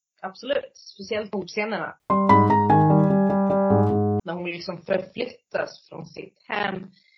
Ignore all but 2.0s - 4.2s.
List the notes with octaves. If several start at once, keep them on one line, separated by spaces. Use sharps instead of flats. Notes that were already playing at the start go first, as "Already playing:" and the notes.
G3 C6
G#2 B5
G#2 A#5
D#3 G#5
G3
G3
G3
G3
G#2
G#2